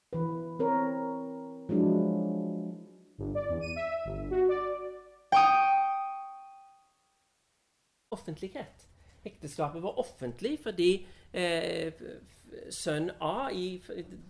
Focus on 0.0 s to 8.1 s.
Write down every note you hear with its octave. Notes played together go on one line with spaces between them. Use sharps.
E3 B4
C4 A#4 C#5
F3 F#3 G#3 D4 E4
G1
D5
E2
D#7
E5
G1
F#4
D5
G5 C#6 D#6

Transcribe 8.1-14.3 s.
offentlighet. Ekteskapet var offentlig fordi eh, sønn A i,